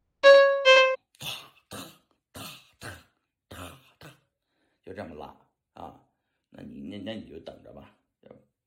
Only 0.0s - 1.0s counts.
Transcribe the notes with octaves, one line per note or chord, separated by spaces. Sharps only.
C#5
C5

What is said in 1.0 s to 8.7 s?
踏踏踏踏踏踏，就这么拉啊。那你那那你就等着吧，